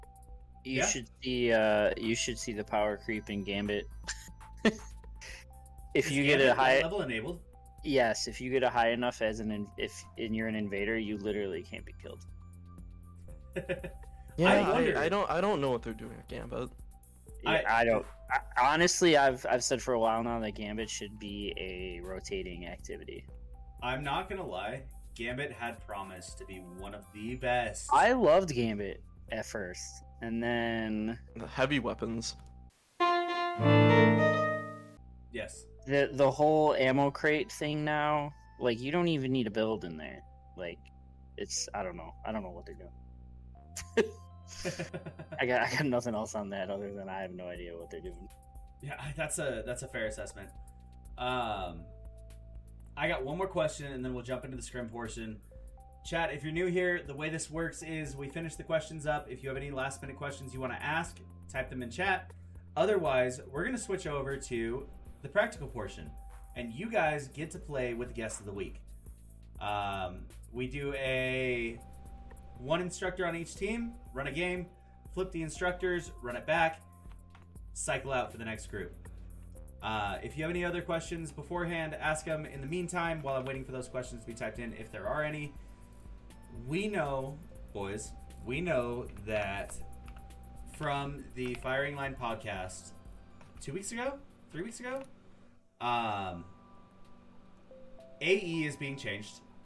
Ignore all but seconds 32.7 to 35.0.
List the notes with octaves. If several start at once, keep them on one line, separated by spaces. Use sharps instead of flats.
F4
F4
A2 E3 A3 D4
A#4
D#5